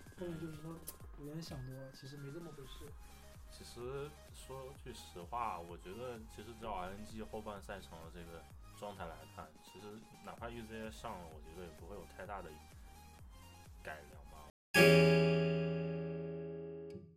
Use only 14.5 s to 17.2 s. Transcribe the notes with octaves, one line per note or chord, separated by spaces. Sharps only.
E2 E3 C#4 G4 G#5